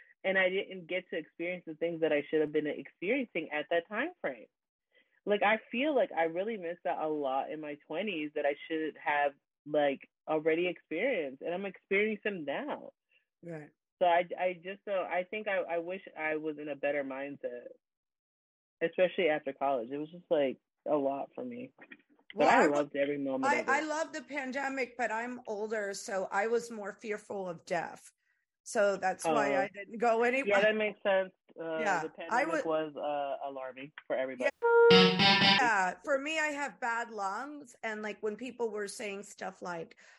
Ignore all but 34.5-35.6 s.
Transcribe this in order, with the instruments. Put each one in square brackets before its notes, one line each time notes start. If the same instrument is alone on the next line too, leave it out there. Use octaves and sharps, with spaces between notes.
[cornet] A#4
[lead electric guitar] F#3
G3
G3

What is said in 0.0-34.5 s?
and I didn't get to experience the things that I should have been experiencing at that time frame like I feel like I really missed out a lot in my 20s that I should have like already experienced and I'm experiencing them now. Right. So I I just don't I think I, I wish I was in a better mindset. Especially after college. It was just like a lot for me. But well, I, I loved every moment. I, I love the pandemic, but I'm older, so I was more fearful of death. So that's why oh. I didn't go anywhere. Yeah, that makes sense. Uh, yeah, the pandemic was uh, alarming for everybody.